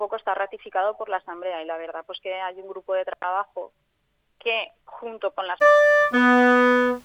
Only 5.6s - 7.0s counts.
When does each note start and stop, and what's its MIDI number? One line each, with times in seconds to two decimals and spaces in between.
5.62 6.06 74
6.13 6.91 59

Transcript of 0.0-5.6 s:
poco está ratificado por la asamblea y la verdad pues que hay un grupo de trabajo que junto con las